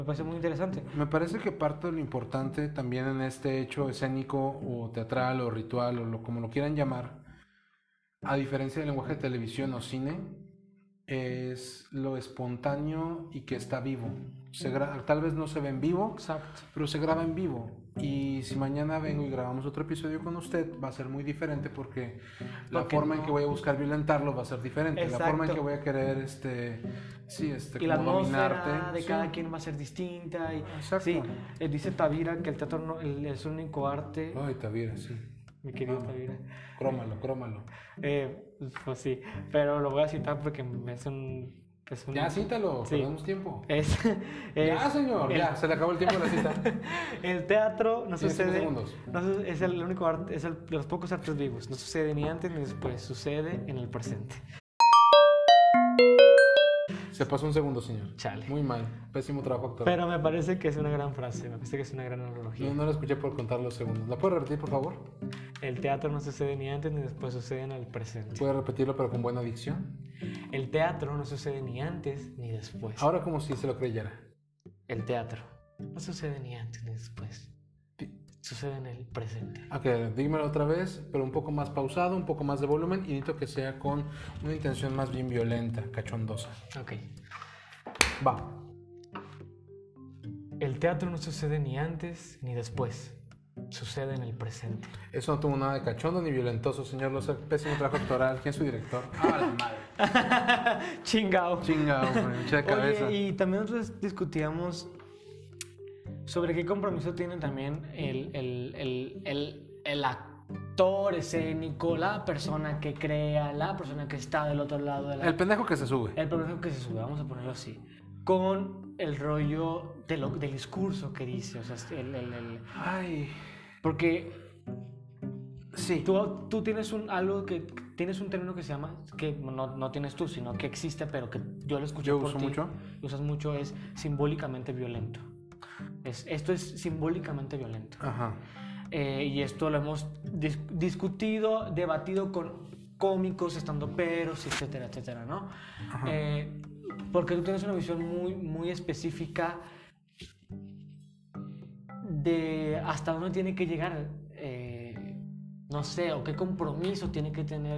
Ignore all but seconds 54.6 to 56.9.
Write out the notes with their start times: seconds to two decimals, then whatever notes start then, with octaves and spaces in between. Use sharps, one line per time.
54.80 A#5
54.93 D6
55.13 D5
55.48 F5
55.74 B3
55.99 B4
56.19 C#5
56.38 G6
56.57 D5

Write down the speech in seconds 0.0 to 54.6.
parece muy interesante. Me parece que parte de lo importante también en este hecho escénico o teatral o ritual o lo, como lo quieran llamar, a diferencia del lenguaje de televisión o cine, es lo espontáneo y que está vivo. Se tal vez no se ve en vivo, Exacto. pero se graba en vivo. Y si mañana vengo y grabamos otro episodio con usted, va a ser muy diferente porque la forma en que voy a buscar violentarlo va a ser diferente. La forma en que voy a querer, este, sí, este, y la atmósfera de cada quien va a ser distinta. Y, Exacto. Sí, eh, dice Tavira que el teatro no, es el único arte. Ay, Tavira, sí mi querido Tavira. Crómalo, crómalo. Eh, pues sí, pero lo voy a citar porque es un ya, cítalo, sí. tenemos tiempo. Es, ya, señor, ya, se le acabó el tiempo de la cita. el teatro no sucede. No, es el único arte, es el, de los pocos artes vivos. No sucede ni antes ni después, sucede en el presente.